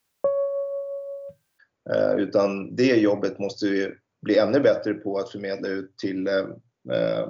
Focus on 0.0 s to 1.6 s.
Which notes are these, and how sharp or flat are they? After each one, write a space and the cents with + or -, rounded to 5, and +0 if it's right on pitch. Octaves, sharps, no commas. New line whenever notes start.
C#5 +10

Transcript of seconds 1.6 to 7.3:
Eh, utan det jobbet måste vi bli ännu bättre på att förmedla ut till eh,